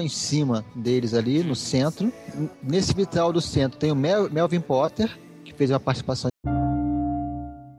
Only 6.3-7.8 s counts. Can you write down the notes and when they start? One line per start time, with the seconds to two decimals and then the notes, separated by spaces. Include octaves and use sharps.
6.44 C#2 C3 D4 F5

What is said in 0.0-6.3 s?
em cima deles ali, no centro. Nesse vitral do centro tem o Mel- Melvin Potter, que fez uma participação